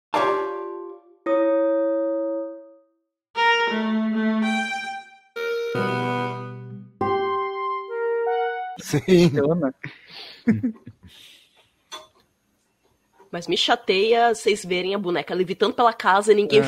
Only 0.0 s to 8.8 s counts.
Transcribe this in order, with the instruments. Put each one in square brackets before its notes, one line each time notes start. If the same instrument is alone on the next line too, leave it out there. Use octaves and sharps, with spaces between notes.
[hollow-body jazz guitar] F4 G4 C#5 D5 F5 A5
[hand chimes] E4 C#5 D#6
[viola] A#4
A3
A3
G5
[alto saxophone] A#4
[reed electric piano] B2 G3 [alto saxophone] B3
[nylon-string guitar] G4 [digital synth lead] C6
[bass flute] A#4
[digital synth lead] F#5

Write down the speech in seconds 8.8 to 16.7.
Sim. Mas me chateia vocês verem a boneca levitando pela casa, ninguém é.